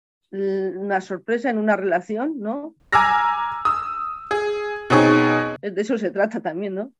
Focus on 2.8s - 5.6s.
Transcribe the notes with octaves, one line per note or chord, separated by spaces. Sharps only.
G#5 A#5 D6 E6 F6 A#6
D#6 E6
G#4
B2 C4 C#4 D#4 G#4 C#6